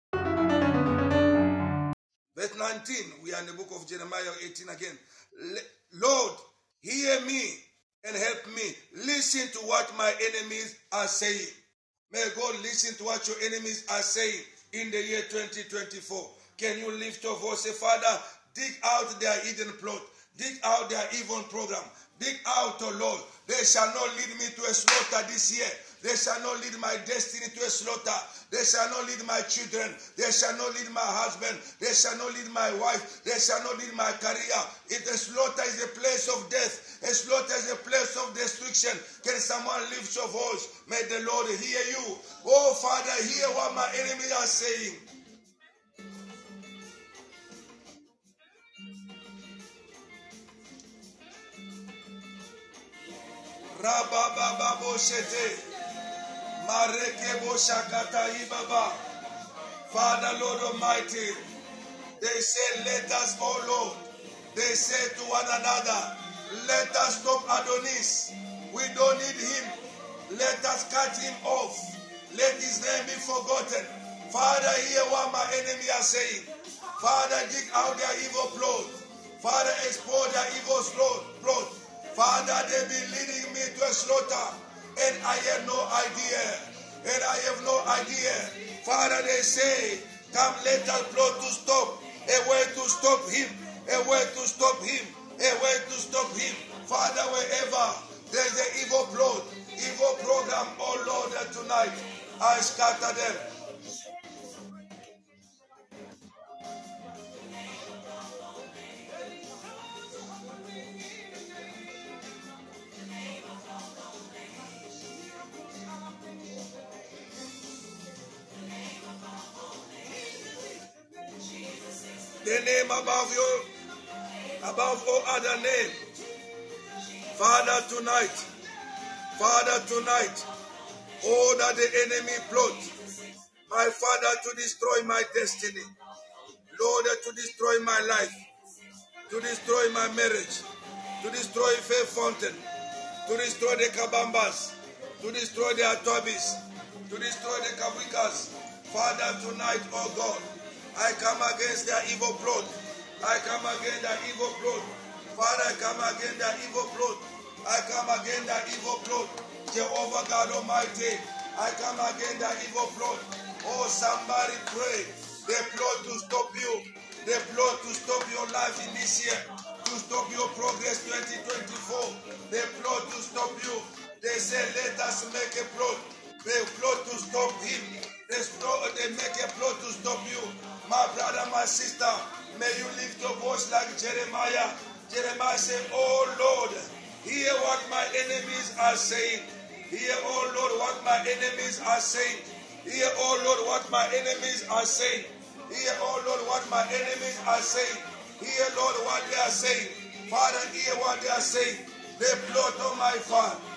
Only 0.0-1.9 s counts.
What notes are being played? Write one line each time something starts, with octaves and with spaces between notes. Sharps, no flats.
F#1 F#4
E4
F#2 E4
D4
D3 C#4
B3
F#1 B3
C#4
F#1 D4
F#2
D3